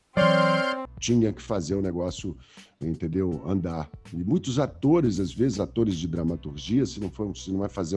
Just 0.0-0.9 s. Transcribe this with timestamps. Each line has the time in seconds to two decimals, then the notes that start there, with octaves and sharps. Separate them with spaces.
0.17 E3 F#3 C4 C#5 D5 C6 F6 G6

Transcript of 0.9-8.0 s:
tinha que fazer o negócio, entendeu? Andar. E muitos atores, às vezes atores de dramaturgia, se não for, se não vai fazer